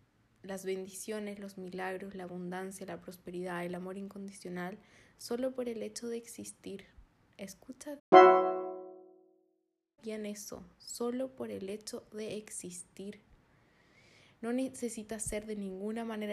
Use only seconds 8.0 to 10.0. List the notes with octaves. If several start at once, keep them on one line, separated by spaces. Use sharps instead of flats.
E4 F#4 C#5 E5 C6